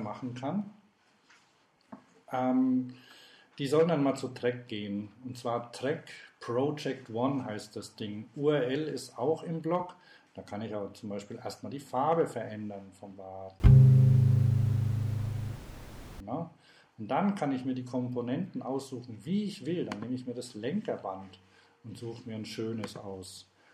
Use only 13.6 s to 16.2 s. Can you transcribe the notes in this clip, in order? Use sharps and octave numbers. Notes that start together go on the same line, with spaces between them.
G#2 C3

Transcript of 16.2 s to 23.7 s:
Ne? Und dann kann ich mir die Komponenten aussuchen, wie ich will. Dann nehme ich mir das Lenkerband und suche mir ein schönes aus.